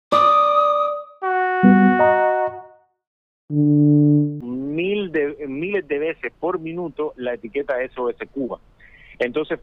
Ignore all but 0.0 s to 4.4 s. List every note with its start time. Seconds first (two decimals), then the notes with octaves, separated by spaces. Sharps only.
0.12 D5 D#6
1.24 F#4
1.63 G3 B3
1.99 D#5 A#5
3.51 D3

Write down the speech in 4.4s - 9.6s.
mil de, miles de veces por minuto la etiqueta SOS Cuba. Entonces